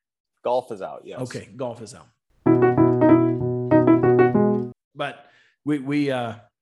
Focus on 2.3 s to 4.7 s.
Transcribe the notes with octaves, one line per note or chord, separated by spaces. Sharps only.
B2 E4
F#4
B2 E4
D#4
B2 E4
B2
B2 D#4
E4
B2 F#4
F#4
B2 G#3